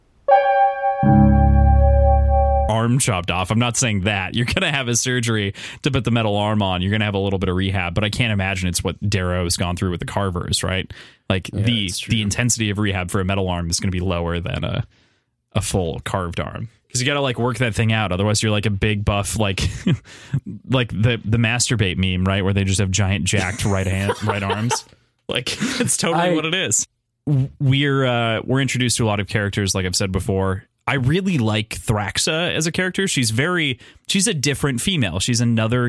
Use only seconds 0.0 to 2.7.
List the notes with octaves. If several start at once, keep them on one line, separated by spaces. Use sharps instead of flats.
C#5 G5
C#2 G#2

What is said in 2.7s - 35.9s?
arm chopped off. I'm not saying that. You're going to have a surgery to put the metal arm on. You're going to have a little bit of rehab, but I can't imagine it's what Darrow's gone through with the carvers, right? Like the the intensity of rehab for a metal arm is going to be lower than a a full carved arm. Cuz you got to like work that thing out otherwise you're like a big buff like like the the masturbate meme, right, where they just have giant jacked right hand right arms. Like it's totally I- what it is. We're uh we're introduced to a lot of characters like I've said before. I really like Thraxa as a character. She's very she's a different female. She's another